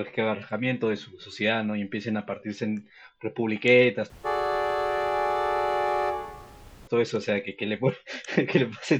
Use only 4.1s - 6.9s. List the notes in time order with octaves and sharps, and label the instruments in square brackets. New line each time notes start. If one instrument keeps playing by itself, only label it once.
[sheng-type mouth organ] F#4 G#4 A4 D5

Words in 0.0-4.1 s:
resquebrajamiento de su sociedad, ¿no? Y empiecen a partirse en republiquetas,